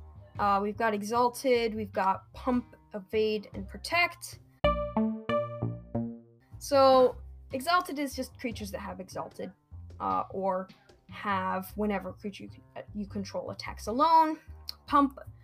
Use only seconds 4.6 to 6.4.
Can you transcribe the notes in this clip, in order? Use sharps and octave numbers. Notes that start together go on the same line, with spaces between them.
A#1 D5
A3
A#2 D5
A#1
A#2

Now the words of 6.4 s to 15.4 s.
So Exalted is just creatures that have Exalted, uh, or have whenever creature you, you control attacks alone. Pump,